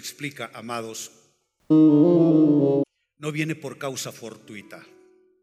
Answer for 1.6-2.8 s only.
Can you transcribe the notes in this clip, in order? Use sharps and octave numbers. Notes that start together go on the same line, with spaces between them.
D#3
D3
F3
E3
D#3
D3
C#3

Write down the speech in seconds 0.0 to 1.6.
explica, amados,